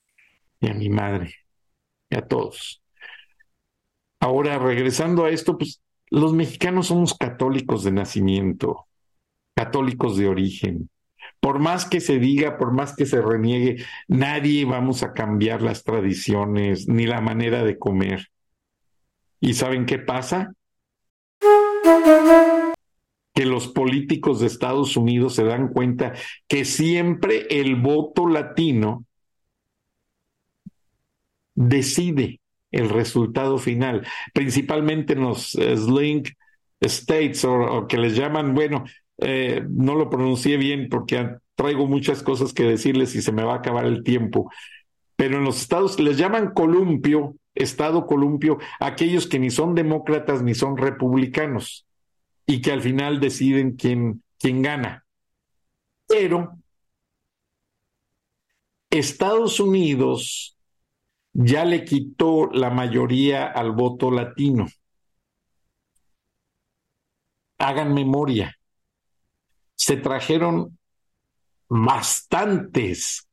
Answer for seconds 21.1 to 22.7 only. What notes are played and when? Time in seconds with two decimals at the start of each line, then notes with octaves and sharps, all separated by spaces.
21.43 G#4
21.84 E4
22.05 D#4
22.26 E4